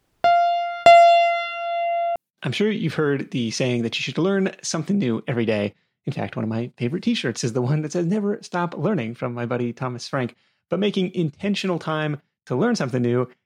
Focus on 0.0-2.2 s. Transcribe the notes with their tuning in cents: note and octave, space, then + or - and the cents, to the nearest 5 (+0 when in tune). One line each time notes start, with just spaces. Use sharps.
F5 -15
F5 -35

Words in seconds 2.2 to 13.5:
I'm sure you've heard the saying that you should learn something new every day. In fact, one of my favorite t-shirts is the one that says never stop learning from my buddy Thomas Frank. But making intentional time to learn something new